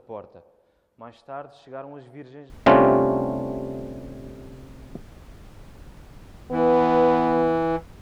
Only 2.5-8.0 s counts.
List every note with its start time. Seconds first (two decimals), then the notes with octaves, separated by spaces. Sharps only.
2.66 C3 G3 A3 C#4 D4 F4
6.51 E3 B3